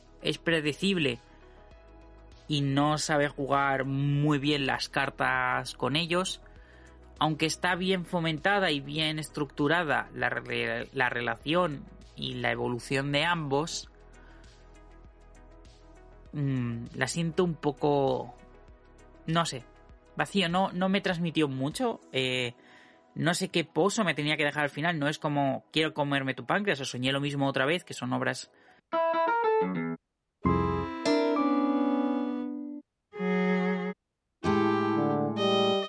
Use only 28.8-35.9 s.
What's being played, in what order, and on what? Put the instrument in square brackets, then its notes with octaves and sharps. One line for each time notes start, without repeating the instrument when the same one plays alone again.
[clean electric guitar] E4
E4
A#4
A4
F#2
E2
[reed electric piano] C2 F2 C6 [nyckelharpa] C4 E4 [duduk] G#4
[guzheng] D4 [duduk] A#4 [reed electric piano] E5
[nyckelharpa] B3 [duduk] C#4 [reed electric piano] D6
[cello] F#3 G#4
[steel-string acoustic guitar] A2 G#3 A4 [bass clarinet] E4 [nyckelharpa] G4
[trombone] D3
[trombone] G3 [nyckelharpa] D#5